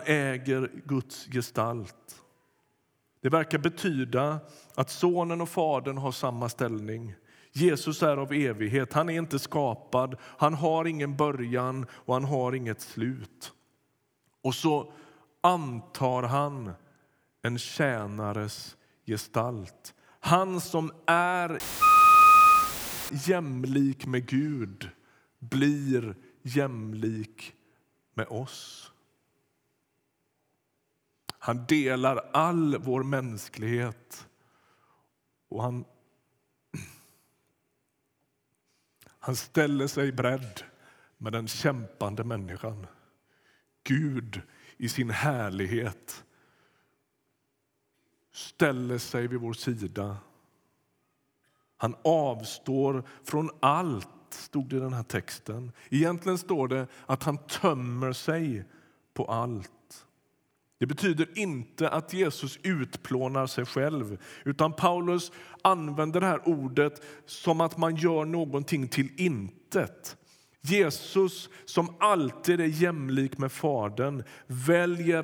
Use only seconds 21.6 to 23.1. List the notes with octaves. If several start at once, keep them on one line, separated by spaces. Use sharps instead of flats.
D#6